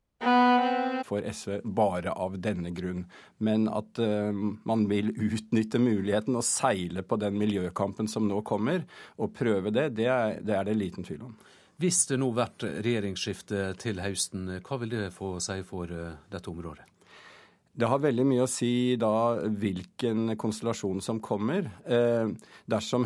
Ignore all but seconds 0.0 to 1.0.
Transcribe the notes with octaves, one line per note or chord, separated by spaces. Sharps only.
B3
C4